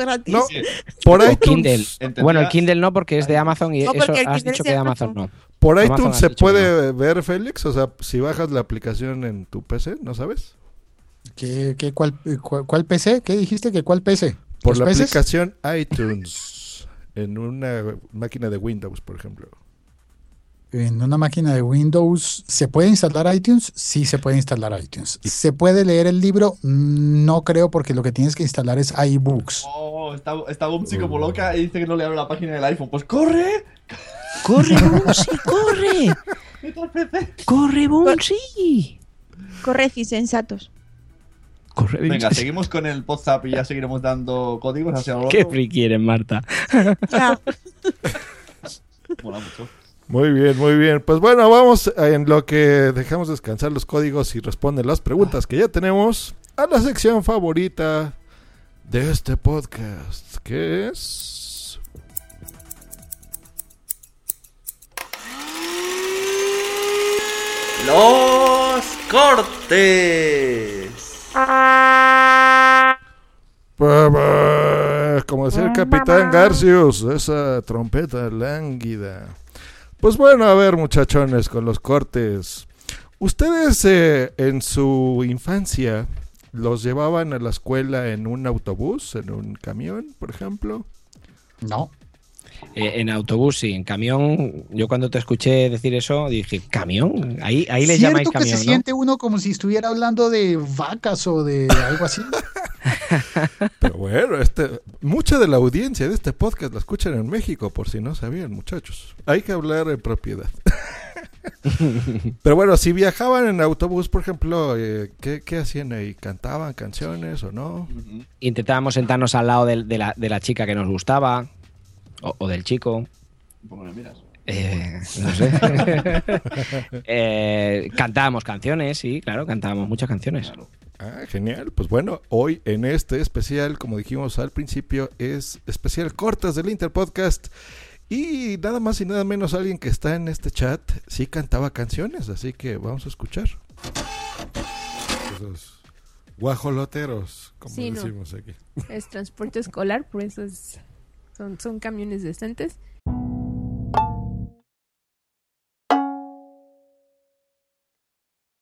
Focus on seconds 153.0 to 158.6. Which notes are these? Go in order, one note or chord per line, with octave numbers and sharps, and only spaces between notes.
D1 B1 B3
A#3 A5
C#4 F#5